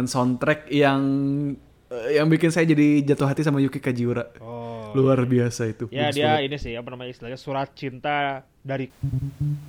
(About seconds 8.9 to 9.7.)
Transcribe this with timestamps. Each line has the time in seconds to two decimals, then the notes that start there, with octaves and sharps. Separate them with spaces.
9.03 C#3
9.13 C3
9.22 C#3
9.41 D3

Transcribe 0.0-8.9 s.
soundtrack yang yang bikin saya jadi jatuh hati sama Yuki Kajiura. Oh. Luar biasa itu. Ya Bagus dia banget. ini sih apa namanya istilahnya surat cinta dari